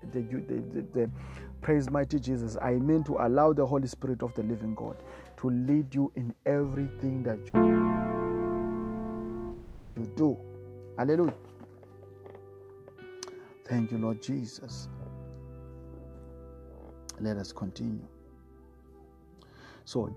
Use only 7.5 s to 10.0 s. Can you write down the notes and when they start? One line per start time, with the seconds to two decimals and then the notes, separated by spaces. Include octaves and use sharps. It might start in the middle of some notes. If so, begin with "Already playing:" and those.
7.53 B1 A3 F4